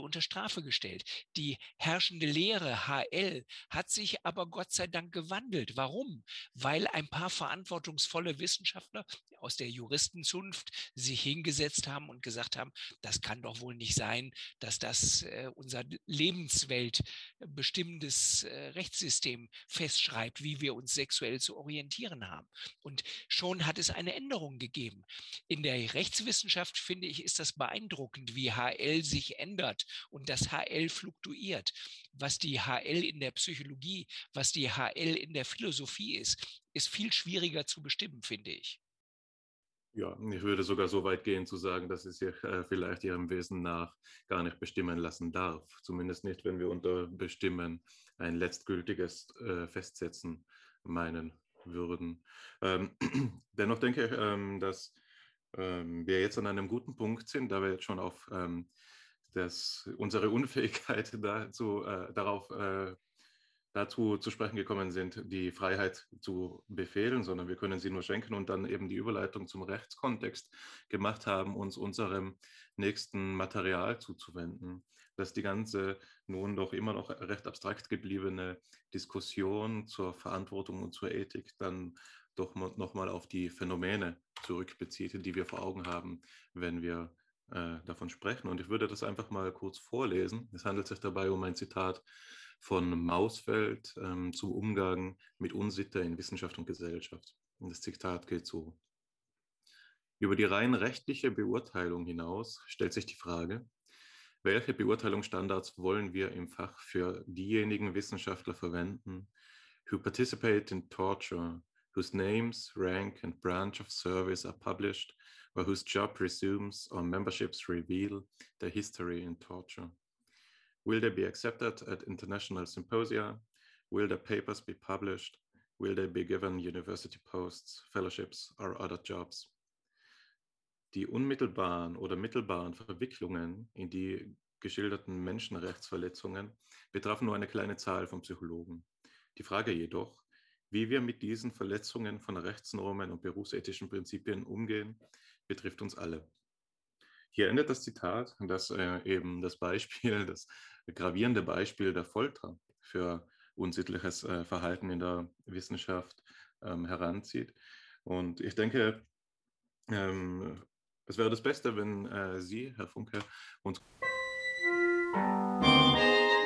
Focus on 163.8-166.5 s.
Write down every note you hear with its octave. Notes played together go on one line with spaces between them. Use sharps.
C5 B6
F4
G3 B3 A4 A#5
D2 D#3 C4 C6 D6
D#4 G#4 C5 A#5